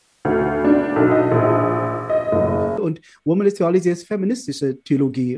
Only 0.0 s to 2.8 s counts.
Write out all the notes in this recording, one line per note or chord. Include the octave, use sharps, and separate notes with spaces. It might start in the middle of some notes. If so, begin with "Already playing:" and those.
D2
D4
B1
D#5
A#1
D#5
F#1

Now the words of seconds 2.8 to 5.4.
Und Womanist Theology ist feministische Theologie.